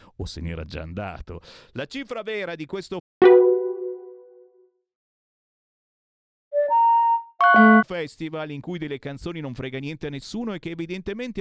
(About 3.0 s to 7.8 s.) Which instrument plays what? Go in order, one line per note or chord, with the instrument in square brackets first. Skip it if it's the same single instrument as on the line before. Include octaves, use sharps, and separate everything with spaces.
[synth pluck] F#4 G4 B4
[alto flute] D5
A#5
[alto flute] F5 [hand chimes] C#6 F#6
[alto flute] A3 [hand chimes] F5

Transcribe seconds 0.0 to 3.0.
o se n'era già andato. La cifra vera di questo